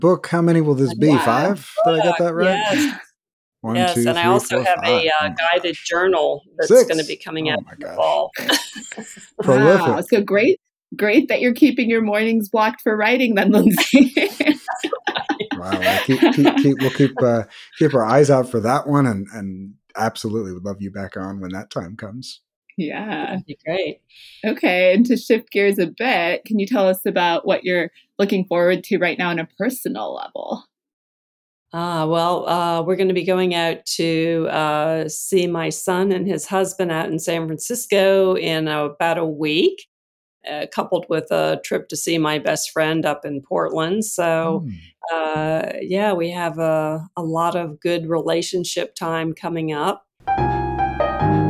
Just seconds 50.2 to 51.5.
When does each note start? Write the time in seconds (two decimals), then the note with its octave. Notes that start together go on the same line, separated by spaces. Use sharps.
50.27 G5
50.37 C2 C3 F3 G#5
50.79 G5
51.00 D#5
51.20 G#1 G#2 D#3 G3 G#5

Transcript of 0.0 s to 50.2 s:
book. How many will this be? Wow. Five? Did I get that right? Yes. One, yes, two, and three, I also four, have five. a uh, guided journal that's going to be coming oh out in the fall. wow, so great, great that you're keeping your mornings blocked for writing, then, Lindsay. wow, we'll keep, keep, keep, we'll keep uh, keep our eyes out for that one, and and absolutely would love you back on when that time comes. Yeah. That'd be great. Okay. And to shift gears a bit, can you tell us about what you're looking forward to right now on a personal level? Ah, uh, well, uh, we're going to be going out to uh, see my son and his husband out in San Francisco in about a week, uh, coupled with a trip to see my best friend up in Portland. So, mm. yeah, we have a, a lot of good relationship time coming up.